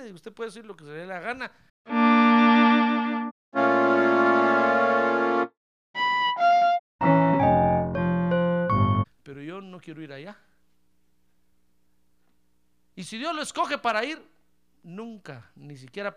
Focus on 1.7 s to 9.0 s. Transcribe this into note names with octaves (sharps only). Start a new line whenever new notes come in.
A#3 D4
A#2 A3 C#4 F4
B5
F5
E3 C#4 A#5 B6
F1 D#5 G5 G#5
F3 C#5
C5
G1 A2 C#6